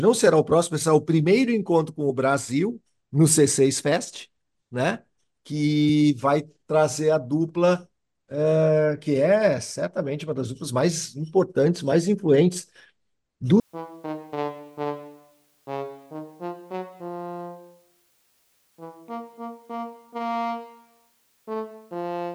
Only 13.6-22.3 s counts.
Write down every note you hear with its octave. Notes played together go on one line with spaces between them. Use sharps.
E3
D#3
D3
D3
C#3
D#3
F3
F#3
F3
E3
A#3
A#3
A#3
A#3
A3
F3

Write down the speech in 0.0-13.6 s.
não será o próximo, será o primeiro encontro com o Brasil no C6 Fest, né? Que vai trazer a dupla, eh, que é certamente uma das duplas mais importantes, mais influentes do